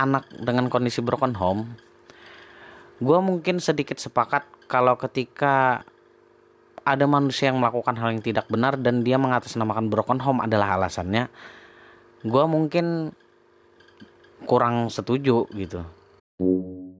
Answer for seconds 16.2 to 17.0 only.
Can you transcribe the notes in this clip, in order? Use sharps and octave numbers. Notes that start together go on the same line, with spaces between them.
F#2